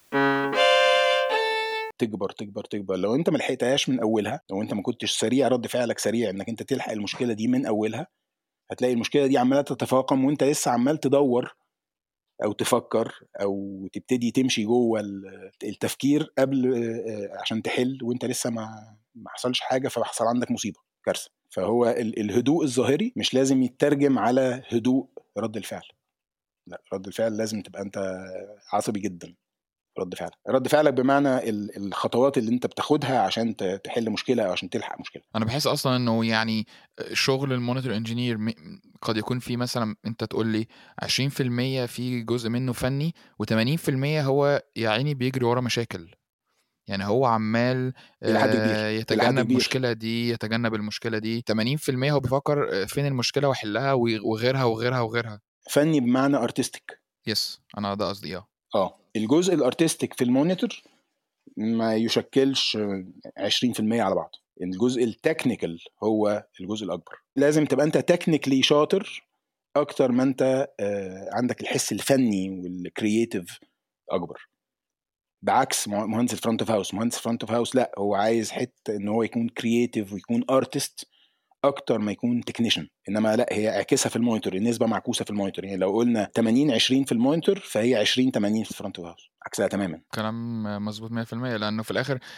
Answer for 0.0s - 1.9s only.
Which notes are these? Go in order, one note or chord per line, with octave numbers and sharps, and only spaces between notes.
C#3
C5 D5 F5
A4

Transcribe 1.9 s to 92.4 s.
تكبر تكبر تكبر لو أنت ما لحقتهاش من أولها لو أنت ما كنتش سريع رد فعلك سريع إنك أنت تلحق المشكلة دي من أولها هتلاقي المشكلة دي عمالة تتفاقم وأنت لسه عمال تدور أو تفكر أو تبتدي تمشي جوه ال- التفكير قبل عشان تحل وأنت لسه ما ما حصلش حاجة فحصل عندك مصيبة كارثة. فهو ال- الهدوء الظاهري مش لازم يترجم على هدوء رد الفعل. لأ رد الفعل لازم تبقى أنت عصبي جدا. رد فعلك رد فعلك بمعنى ال- الخطوات اللي انت بتاخدها عشان تحل مشكلة أو عشان تلحق مشكلة. أنا بحس أصلا إنه يعني شغل المونيتور إنجينير قد يكون في مثلا أنت تقول لي 20% في جزء منه فني و80% هو يا عيني بيجري ورا مشاكل. يعني هو عمال. آه، يتجنب. المشكلة دي يتجنب المشكلة دي. 80% هو بيفكر فين المشكلة وأحلها وغيرها وغيرها وغيرها. فني بمعنى artistic, yes أنا ده قصدي آه. آه. الجزء ال artistic في ال monitor ما يشكلش 20% على بعض الجزء ال technical هو الجزء الأكبر. لازم تبقى أنت technically شاطر أكتر ما أنت آه، عندك الحس الفني وال creative أكبر. بعكس مه- مهندس ال front of house مهندس ال front of house لا هو عايز حتة إن هو يكون creative ويكون artist أكتر ما يكون technician إنما لا هي اعكسها في ال monitor النسبة معكوسة في ال monitor. يعني لو قلنا 80 20 في ال monitor فهي 20 80 في ال front house عكسها تماما. كلام مظبوط 100% لأنه في الآخر